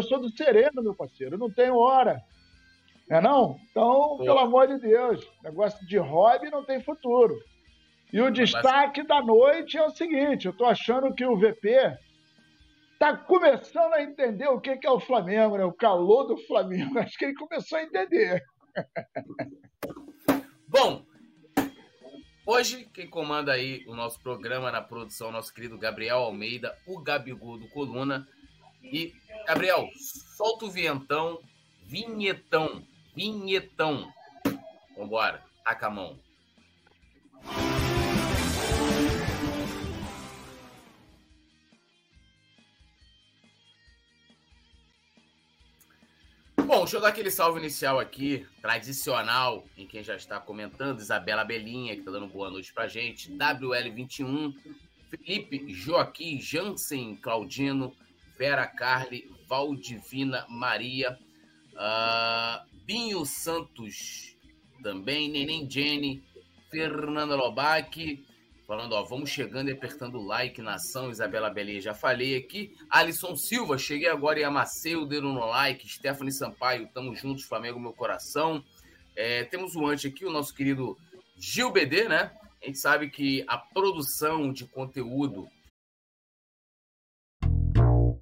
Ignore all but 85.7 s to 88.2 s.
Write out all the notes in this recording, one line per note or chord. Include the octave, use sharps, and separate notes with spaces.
E1
A#1 F4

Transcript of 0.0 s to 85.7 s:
Eu sou do Sereno, meu parceiro. Eu não tenho hora. É não? Então, pelo amor de Deus, negócio de hobby não tem futuro. E o destaque da noite é o seguinte: eu tô achando que o VP está começando a entender o que é o Flamengo, né? o calor do Flamengo. Acho que ele começou a entender. Bom, hoje quem comanda aí o nosso programa na produção, nosso querido Gabriel Almeida, o Gabigol do Coluna. E, Gabriel, solta o vientão, vinhetão, vinhetão. Vambora, taca a mão. Bom, deixa eu dar aquele salve inicial aqui, tradicional, em quem já está comentando, Isabela Belinha, que está dando boa noite pra gente, WL21, Felipe, Joaquim, Jansen, Claudino, Vera Carli, Valdivina Maria, uh, Binho Santos também, Neném Jenny, Fernanda Lobac, Falando, ó, vamos chegando e apertando o like, nação, Isabela Belinha, já falei aqui. Alisson Silva, cheguei agora e amassei o dedo no like. Stephanie Sampaio, tamo juntos, Flamengo, meu coração. É, temos o antes aqui, o nosso querido Gil BD, né? A gente sabe que a produção de conteúdo